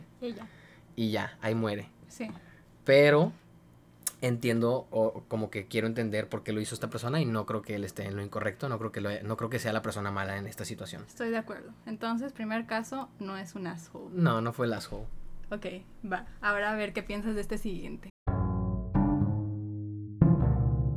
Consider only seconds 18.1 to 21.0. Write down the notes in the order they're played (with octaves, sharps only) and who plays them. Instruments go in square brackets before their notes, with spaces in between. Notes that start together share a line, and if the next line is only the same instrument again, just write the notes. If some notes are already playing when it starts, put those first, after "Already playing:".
[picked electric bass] A1 F#2
F1 C#3 G3 D4
G#2
C#3 E3 F3
C2 A#2 D3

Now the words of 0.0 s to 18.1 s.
Ella. y ya, ahí muere. Sí. Pero entiendo o como que quiero entender por qué lo hizo esta persona y no creo que él esté en lo incorrecto, no creo que, lo- no creo que sea la persona mala en esta situación. Estoy de acuerdo. Entonces, primer caso, no es un asshole. No, no fue el asshole. Ok, va. Ahora a ver qué piensas de este siguiente.